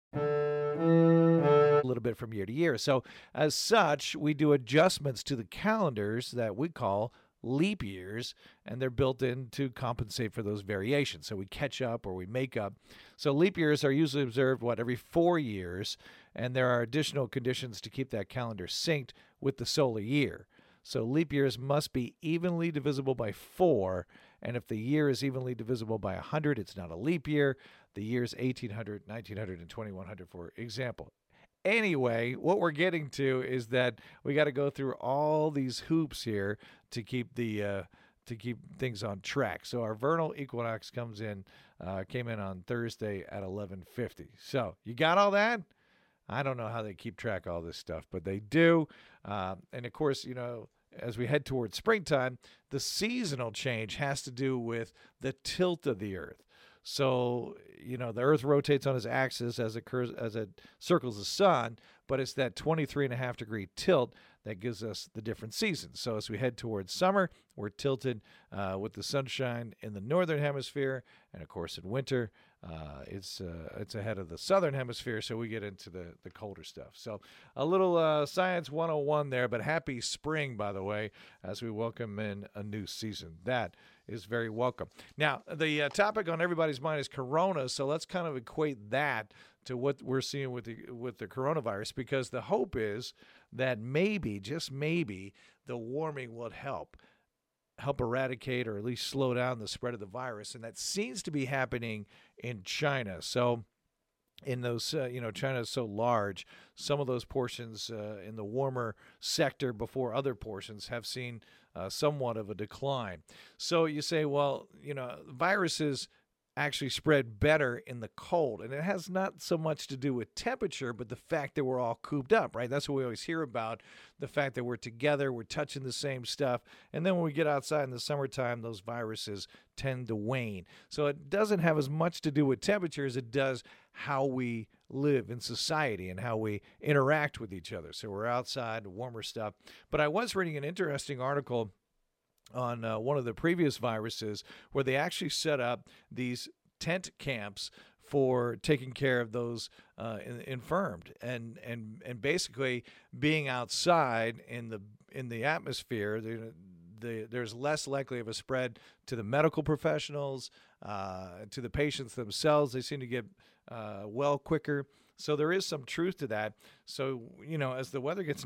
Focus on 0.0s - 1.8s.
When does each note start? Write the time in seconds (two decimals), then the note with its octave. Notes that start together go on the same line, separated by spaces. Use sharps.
0.14 D3
0.77 E3
1.41 D3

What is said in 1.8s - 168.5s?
little bit from year to year. So, as such, we do adjustments to the calendars that we call leap years, and they're built in to compensate for those variations. So we catch up or we make up. So leap years are usually observed, what, every four years, and there are additional conditions to keep that calendar synced with the solar year. So leap years must be evenly divisible by four, and if the year is evenly divisible by 100, it's not a leap year. The years 1800, 1900, and 2100, for example. Anyway, what we're getting to is that we got to go through all these hoops here to keep the uh, to keep things on track. So our vernal equinox comes in, uh, came in on Thursday at 11:50. So you got all that? I don't know how they keep track of all this stuff, but they do. Uh, and of course, you know, as we head towards springtime, the seasonal change has to do with the tilt of the Earth. So, you know, the Earth rotates on its axis as it, occurs, as it circles the sun, but it's that 23 and a half degree tilt that gives us the different seasons. So, as we head towards summer, we're tilted uh, with the sunshine in the northern hemisphere, and of course, in winter, uh, it's uh, it's ahead of the southern hemisphere. So, we get into the, the colder stuff. So, a little uh, science 101 there, but happy spring, by the way, as we welcome in a new season. That is very welcome. Now, the uh, topic on everybody's mind is corona, so let's kind of equate that to what we're seeing with the with the coronavirus because the hope is that maybe, just maybe, the warming will help help eradicate or at least slow down the spread of the virus and that seems to be happening in China. So in those, uh, you know, China is so large. Some of those portions uh, in the warmer sector before other portions have seen uh, somewhat of a decline. So you say, well, you know, viruses actually spread better in the cold. And it has not so much to do with temperature, but the fact that we're all cooped up, right? That's what we always hear about the fact that we're together, we're touching the same stuff. And then when we get outside in the summertime, those viruses tend to wane. So it doesn't have as much to do with temperature as it does how we live in society and how we interact with each other. So we're outside, warmer stuff. But I was reading an interesting article on uh, one of the previous viruses where they actually set up these tent camps for taking care of those uh, infirmed and and and basically being outside in the in the atmosphere the, the, there's less likely of a spread to the medical professionals uh, to the patients themselves. They seem to get uh, well quicker. So there is some truth to that. So you know as the weather gets